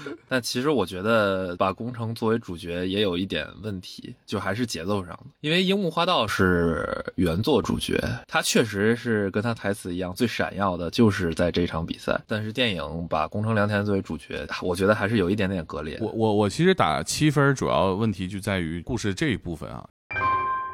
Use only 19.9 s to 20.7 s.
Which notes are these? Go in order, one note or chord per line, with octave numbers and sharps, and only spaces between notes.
D7
G6
C6